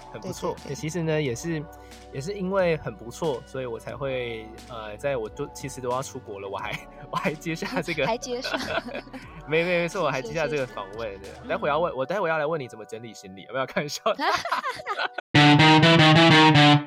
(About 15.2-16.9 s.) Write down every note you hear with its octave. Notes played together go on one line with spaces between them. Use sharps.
D3
D#3
E3
D#3
E3
D#3
D3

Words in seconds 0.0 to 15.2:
很不错。其实呢，也是也是因为很不错，所以我才会呃，在我都其实都要出国了，我还我还接下这个， 还接上，没没没错，我还接下这个访问。对，待会要问我，待会要来问你怎么整理行李，要不要看一下？